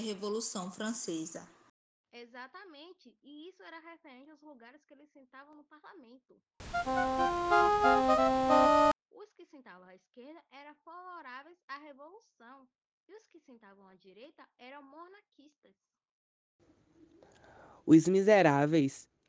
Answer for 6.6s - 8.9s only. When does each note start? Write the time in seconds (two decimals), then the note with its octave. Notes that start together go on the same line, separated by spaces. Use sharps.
6.74 F5
6.86 C4
6.96 F#5
7.18 F4 G5
7.51 G#4 F5
7.84 C4 F5
8.08 D#5
8.17 C4 E5
8.50 D4 D#5